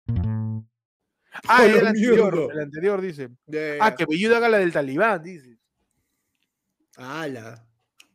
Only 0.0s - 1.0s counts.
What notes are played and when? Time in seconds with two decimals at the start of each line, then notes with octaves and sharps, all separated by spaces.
0.09 A#2
0.16 F2
0.23 A2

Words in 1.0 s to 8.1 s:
Ah, ¡A era el anterior, el anterior dice. Ah, que Bellido haga la del talibán, dice. ¡Hala!